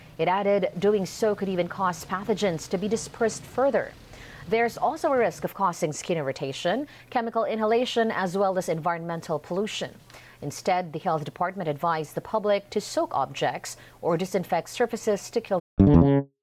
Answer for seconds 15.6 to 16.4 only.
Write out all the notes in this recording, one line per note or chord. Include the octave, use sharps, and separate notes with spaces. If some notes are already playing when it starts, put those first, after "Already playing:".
G2
D3
E2
C#3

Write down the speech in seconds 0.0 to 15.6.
It added doing so could even cause pathogens to be dispersed further. There's also a risk of causing skin irritation, chemical inhalation, as well as environmental pollution. Instead, the health department advised the public to soak objects or disinfect surfaces to kill